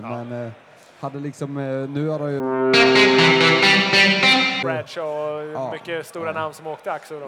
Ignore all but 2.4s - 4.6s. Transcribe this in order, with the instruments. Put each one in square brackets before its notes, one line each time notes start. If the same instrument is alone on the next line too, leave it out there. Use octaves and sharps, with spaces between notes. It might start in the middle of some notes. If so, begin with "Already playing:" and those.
Already playing: [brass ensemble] C3
[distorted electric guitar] A#3
G#3
E3
E3
G3
G3
C4